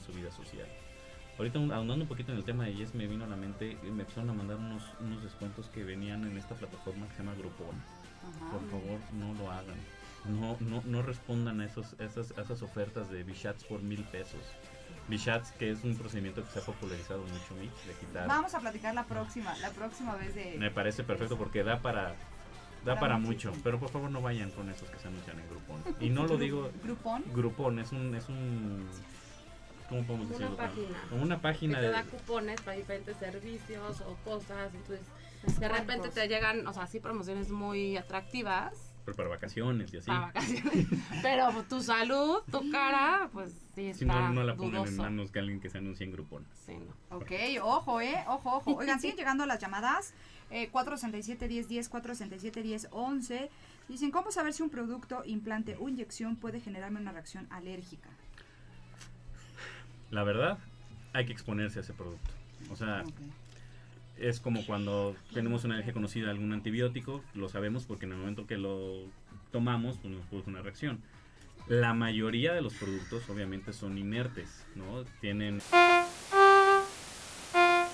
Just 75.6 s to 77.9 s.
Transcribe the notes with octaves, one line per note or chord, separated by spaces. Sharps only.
F4
G4
F4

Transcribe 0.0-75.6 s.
su vida social. Ahorita ahondando un poquito en el tema de Yes me vino a la mente, y me empezaron a mandar unos, unos descuentos que venían en esta plataforma que se llama Groupon. Por favor, no lo hagan. No, no, no respondan a, esos, a esas, a esas ofertas de Bishats por mil pesos. Bishats, que es un procedimiento que se ha popularizado mucho, Mitch, de quitar. Vamos a platicar la próxima, la próxima vez de... Me parece perfecto porque da para da Para mucho, pero por favor no vayan con esos que se anuncian en Groupon. Y no lo digo ¿Groupon? Groupon es un es un ¿cómo podemos Una decirlo? página. Como una Que página te de da cupones para diferentes servicios o cosas. Entonces, de repente te llegan, o sea, sí promociones muy atractivas pero para vacaciones y así. para vacaciones. Pero tu salud, tu cara, pues sí está Si no, no la pongan en manos que alguien que se anuncie en Groupon. Sí, no. Ok, ojo, eh, ojo, ojo. Oigan, siguen llegando las llamadas. Eh, 467-1010, 467-1011. Dicen, ¿cómo saber si un producto, implante o inyección puede generarme una reacción alérgica? La verdad, hay que exponerse a ese producto. O sea. Es como cuando tenemos una alergia conocida a algún antibiótico, lo sabemos porque en el momento que lo tomamos pues nos produce una reacción. La mayoría de los productos obviamente son inertes, ¿no? Tienen